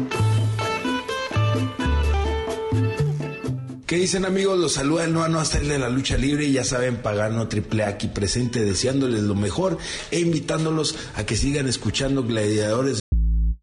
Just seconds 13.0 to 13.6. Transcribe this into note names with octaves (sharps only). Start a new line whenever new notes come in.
A1